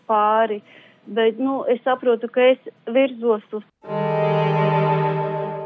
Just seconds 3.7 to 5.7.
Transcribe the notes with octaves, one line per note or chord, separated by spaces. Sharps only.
D#3 G3 G#3 A4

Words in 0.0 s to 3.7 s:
pāri. Bet, nu, es saprotu, ka es virzos uz